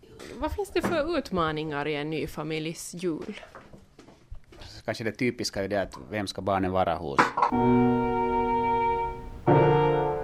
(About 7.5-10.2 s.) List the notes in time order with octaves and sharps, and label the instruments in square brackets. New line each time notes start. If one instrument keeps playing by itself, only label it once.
[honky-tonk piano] B2 [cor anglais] A#4
[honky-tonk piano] D3 F3 D4 [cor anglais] A#4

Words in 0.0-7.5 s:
Vad finns det för utmaningar i en ny familjs jul? Kanske det typiska är det att vem ska barnen vara hos